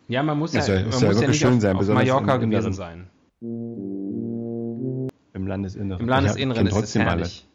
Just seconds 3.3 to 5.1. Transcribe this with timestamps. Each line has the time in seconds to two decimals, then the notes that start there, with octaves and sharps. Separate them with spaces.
3.42 A#2
3.77 G2
4.10 A#2
4.78 C3